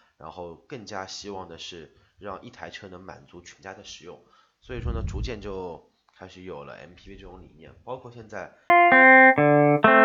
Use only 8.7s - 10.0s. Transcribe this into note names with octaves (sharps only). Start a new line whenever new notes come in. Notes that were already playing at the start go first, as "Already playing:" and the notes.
Already playing: F4
C4
D3
A3 C4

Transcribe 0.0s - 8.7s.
然后更加希望的是让一台车能满足全家的使用。所以说呢，逐渐就开始有了 MPV 这种理念，包括现在。